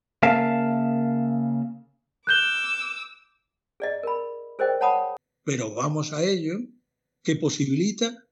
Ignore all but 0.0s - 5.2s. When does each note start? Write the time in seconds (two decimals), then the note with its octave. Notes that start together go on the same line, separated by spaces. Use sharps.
0.23 C#3 A#3 A#4 E5 F5 A5
2.27 D6 E6 F#6 G6 G7
3.80 G#4 D5 D#5
4.03 A#4 B5
4.59 G#4 A#4 C5 D5 D#5 G5
4.81 C#5 F#5 A5 B5 D6 D#6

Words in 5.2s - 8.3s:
pero vamos a ello, que posibilita